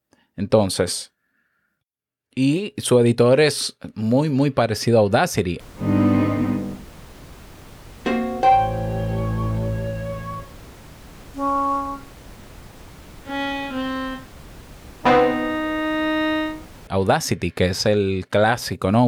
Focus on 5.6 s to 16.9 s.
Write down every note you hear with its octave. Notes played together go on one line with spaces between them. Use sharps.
G#2 D3 G3 B3 C4 D#4
A#3 C4 F#4
A1 E3 C5 C#5 G5
C#4
C#4
C4
C#2 B3 C4 D#4